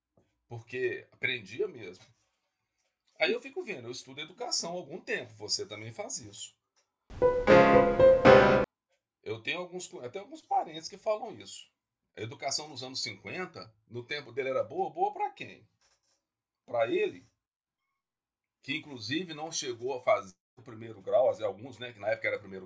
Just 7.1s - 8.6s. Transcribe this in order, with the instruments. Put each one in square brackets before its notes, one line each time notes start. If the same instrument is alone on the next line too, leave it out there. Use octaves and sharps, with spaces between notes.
[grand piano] B4
[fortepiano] C#3 F3 G#3 [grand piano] C5
[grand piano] B4
C5
[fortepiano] C#2 B2 G3 B3 [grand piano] C5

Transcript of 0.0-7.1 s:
porque aprendia mesmo. Aí eu fico vendo, eu estudo educação há algum tempo, você também faz isso.